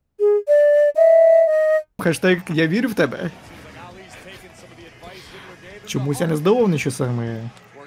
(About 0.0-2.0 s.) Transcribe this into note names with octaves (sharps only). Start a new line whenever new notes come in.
G#4
D5
D#5 E5
D#5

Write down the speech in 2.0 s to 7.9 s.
хештег я вірю в тебе. Чомусь я не здивований, що саме